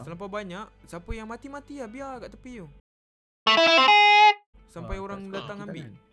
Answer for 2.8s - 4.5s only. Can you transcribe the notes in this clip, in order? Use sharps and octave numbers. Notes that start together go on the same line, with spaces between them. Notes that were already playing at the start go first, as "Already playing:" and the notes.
A3
E4
E4
C4
G#4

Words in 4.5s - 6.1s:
Sampai Ah, orang datang ambil.